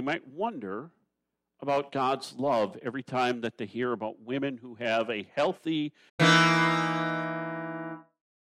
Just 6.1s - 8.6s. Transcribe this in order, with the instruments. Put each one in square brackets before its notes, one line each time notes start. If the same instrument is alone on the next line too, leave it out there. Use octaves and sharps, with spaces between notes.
[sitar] E3 A#3 D#4